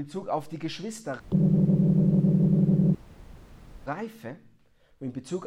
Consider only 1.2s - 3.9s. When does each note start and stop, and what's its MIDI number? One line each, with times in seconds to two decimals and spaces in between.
1.32 2.94 50
1.32 2.94 52
1.32 2.94 54
1.32 2.94 55